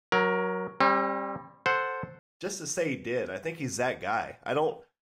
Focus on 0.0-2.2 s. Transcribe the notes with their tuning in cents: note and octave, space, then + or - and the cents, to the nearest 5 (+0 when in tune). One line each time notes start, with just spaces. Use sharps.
F#3 +0 A#4 +20
G3 +15 C4 +45
A4 +0 C5 +0 F#5 +0